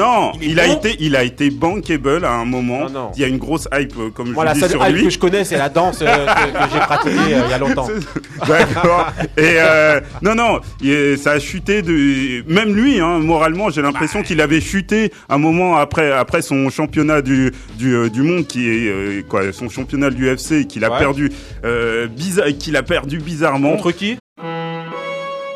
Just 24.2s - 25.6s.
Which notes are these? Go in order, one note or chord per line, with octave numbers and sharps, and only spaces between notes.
E3
C#5 C#6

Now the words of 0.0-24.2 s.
Non, Il il, a bon. été, il a été bankable à un moment. Non, non. Il y a une grosse hype, euh, comme je la dis seule sur hype lui. que je connais, c'est la danse euh, que, que j'ai pratiquée euh, il y a longtemps. D'accord. Et euh, non, non, ça a chuté de. Même lui, hein, moralement, j'ai l'impression qu'il avait chuté un moment après après son championnat du du, euh, du monde, qui est euh, quoi, son championnat de l'UFC, qu'il a Ouais. perdu, euh, bizarre, qu'il a perdu bizarrement. Contre qui?